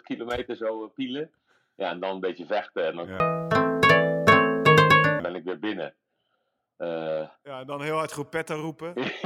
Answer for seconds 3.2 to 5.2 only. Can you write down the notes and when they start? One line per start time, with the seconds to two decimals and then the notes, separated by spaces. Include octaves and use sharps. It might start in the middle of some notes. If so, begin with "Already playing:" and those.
Already playing: E3 D#5
3.51 A3 C4
3.83 C#5
3.89 E3 D5
4.27 A3 C4 C#5
4.65 D#3 C#5
4.78 C5
4.90 C#5
5.04 D4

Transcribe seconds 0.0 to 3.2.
kilometer zo eh, pielen. Ja, en dan een beetje vechten en dan Ja.